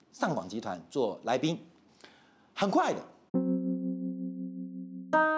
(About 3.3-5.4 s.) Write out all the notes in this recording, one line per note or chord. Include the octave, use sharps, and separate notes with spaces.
F#3 C4
D#4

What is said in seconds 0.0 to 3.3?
上广集团做来宾，很快的